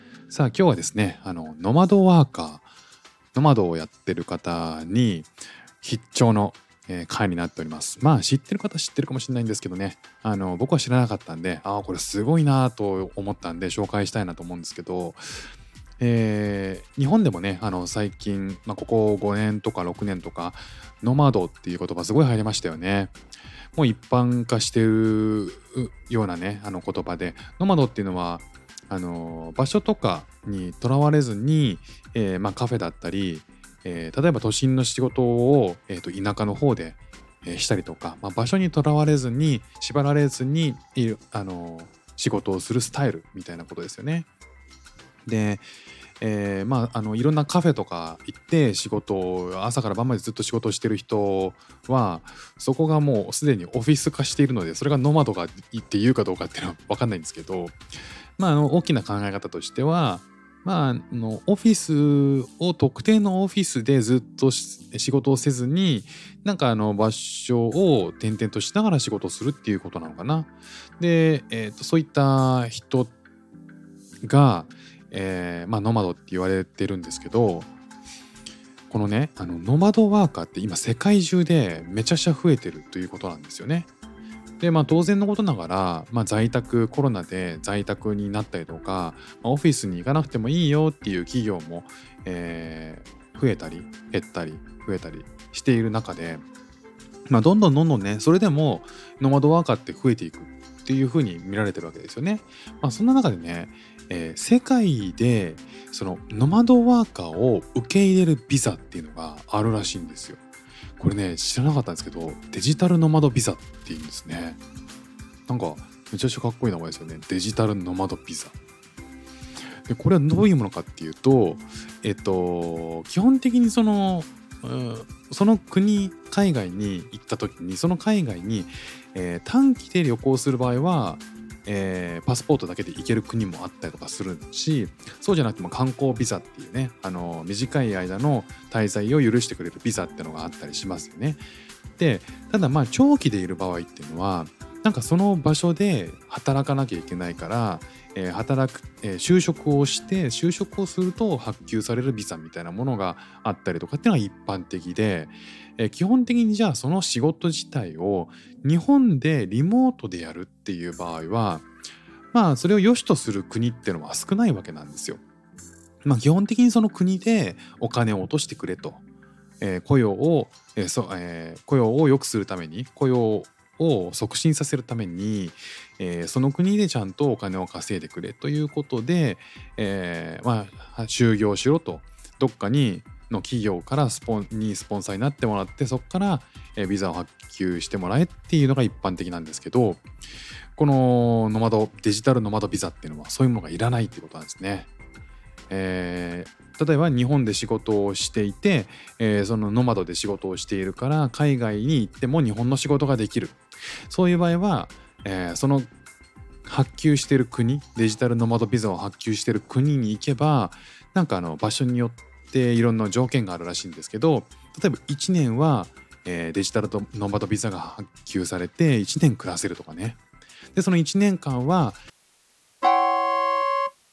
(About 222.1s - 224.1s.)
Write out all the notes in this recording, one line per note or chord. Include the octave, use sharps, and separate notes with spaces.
E4 C#5 F#5 G5 C6